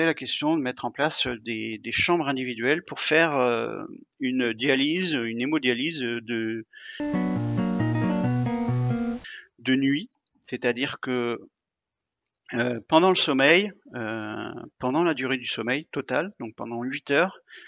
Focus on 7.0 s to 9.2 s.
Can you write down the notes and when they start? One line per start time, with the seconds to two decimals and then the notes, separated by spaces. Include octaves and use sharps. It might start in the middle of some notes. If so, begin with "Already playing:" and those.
Already playing: D4
7.13 F#3 B3
7.36 A#2
7.58 F#3 A#3
7.79 A#2 D#4
7.95 D#4
8.01 F#3 A#3
8.10 D4
8.23 B2 B3
8.46 A#3 B3
8.68 B2
8.90 A#3